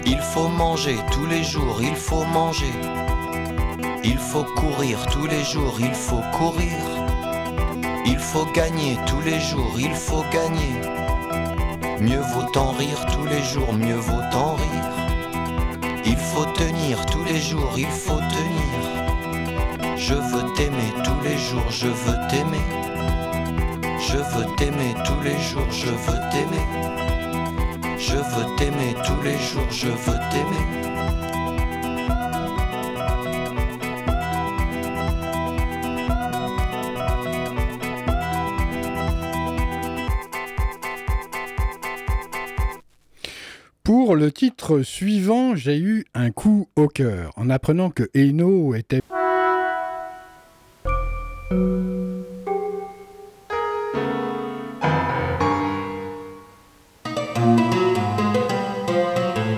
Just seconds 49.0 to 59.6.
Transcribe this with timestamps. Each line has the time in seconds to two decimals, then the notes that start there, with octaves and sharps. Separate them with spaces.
49.12 E4 F#4
50.85 E1 C5 D6 D7
51.51 F#3 B4
52.47 G4 G#4 G5
53.50 G#4 A#4
53.94 C#3 A3 B3
54.81 F2 D#3 B4 G#5
55.09 F1 D#2
55.40 G2 A#4 G#5 C#6
57.05 D#4
57.17 D5
57.35 A#2
57.58 E4
57.72 F#3
57.95 G#2
58.18 G#3
58.34 B3
58.49 G3
58.88 F3
59.16 F#3
59.36 A2